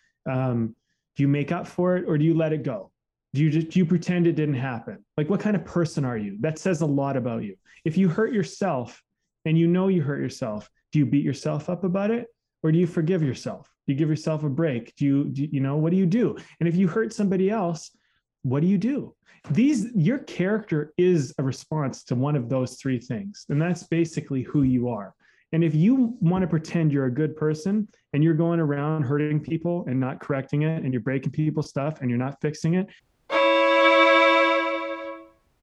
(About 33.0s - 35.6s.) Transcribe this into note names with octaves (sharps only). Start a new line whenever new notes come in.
E4 C#5